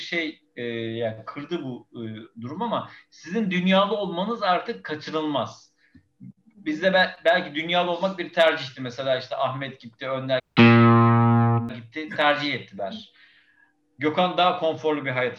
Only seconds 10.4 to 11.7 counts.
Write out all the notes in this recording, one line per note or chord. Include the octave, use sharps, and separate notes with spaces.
A#2